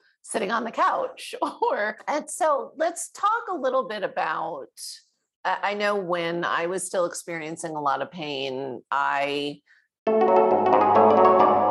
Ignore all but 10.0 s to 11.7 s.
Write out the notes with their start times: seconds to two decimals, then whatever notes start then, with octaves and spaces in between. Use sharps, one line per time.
10.07 A3 A4
10.21 F#4
10.28 F#3
10.36 A4
10.51 G#2
10.66 F#4
10.73 G#2
10.81 G#4
10.95 A3 C#5
11.10 D5
11.17 F#3
11.25 C#5
11.39 G#2 D5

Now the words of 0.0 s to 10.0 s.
sitting on the couch or, and so let's talk a little bit about, I know when I was still experiencing a lot of pain, I